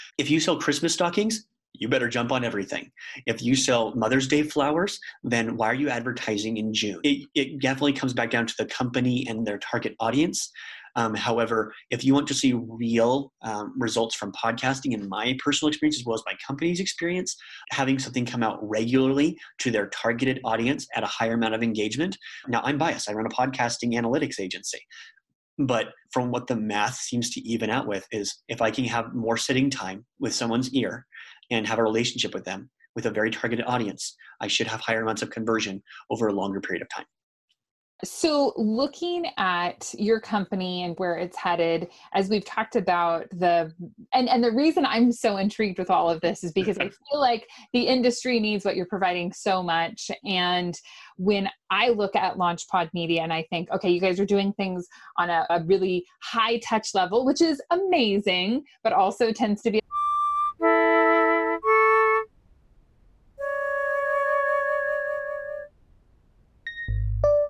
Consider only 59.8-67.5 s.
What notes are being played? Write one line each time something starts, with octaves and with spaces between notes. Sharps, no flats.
D6
E4 A4
A4 C#6
C#5 D5
A#6
G#1
D5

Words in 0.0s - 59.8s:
If you sell Christmas stockings, you better jump on everything. If you sell Mother's Day flowers, then why are you advertising in June? It, it definitely comes back down to the company and their target audience. Um, however, if you want to see real um, results from podcasting, in my personal experience as well as my company's experience, having something come out regularly to their targeted audience at a higher amount of engagement. Now, I'm biased. I run a podcasting analytics agency. But from what the math seems to even out with is if I can have more sitting time with someone's ear and have a relationship with them with a very targeted audience, I should have higher amounts of conversion over a longer period of time. So, looking at your company and where it's headed, as we've talked about the and and the reason I'm so intrigued with all of this is because I feel like the industry needs what you're providing so much, and when I look at LaunchPod Media and I think, okay, you guys are doing things on a, a, really high touch level, which is amazing, but also tends to be